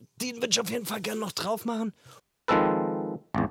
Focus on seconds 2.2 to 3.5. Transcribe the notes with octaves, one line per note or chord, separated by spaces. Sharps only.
D#3 F3 G#3 C4 A4 B4
G#1 E2